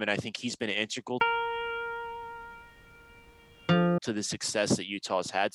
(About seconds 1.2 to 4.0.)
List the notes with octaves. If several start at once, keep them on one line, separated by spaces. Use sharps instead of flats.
A#4
F3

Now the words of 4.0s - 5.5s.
to the success that Utah's had